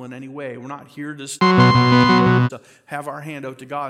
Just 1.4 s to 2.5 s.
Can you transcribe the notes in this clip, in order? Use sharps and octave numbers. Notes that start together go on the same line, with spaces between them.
F#3 C6
B2 C6
B2
B3
F#3
B2